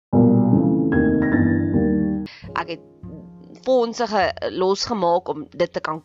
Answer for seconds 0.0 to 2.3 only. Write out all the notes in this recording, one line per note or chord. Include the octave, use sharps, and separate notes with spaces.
B1 A#2 G3
F2 C#3 E3 A3
F1 D#2 D#3 G#6
A#6
G1 G2 E3 A6
D#2 D#3 G3 A#3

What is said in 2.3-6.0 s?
Ek het fondse losgemaak om dit te kan